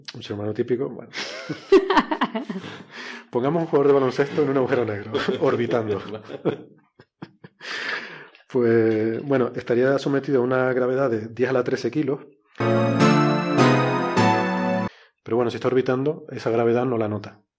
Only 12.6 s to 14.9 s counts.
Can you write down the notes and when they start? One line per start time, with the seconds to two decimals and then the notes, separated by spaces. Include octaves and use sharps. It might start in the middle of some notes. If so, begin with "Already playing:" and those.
Already playing: A#2 F3 A3 C#4 D#6
13.00 D3 F3 A3 D4 E6
13.58 C3 F3 G#3 B3 D#4 D#6
14.17 A2 F#3 B3 A5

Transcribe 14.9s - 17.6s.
pero bueno, si está orbitando, esa gravedad no la nota.